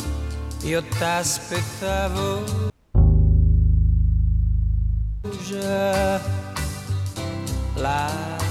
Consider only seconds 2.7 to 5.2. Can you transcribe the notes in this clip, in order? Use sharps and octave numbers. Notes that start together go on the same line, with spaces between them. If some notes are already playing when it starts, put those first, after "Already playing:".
G#1 D#2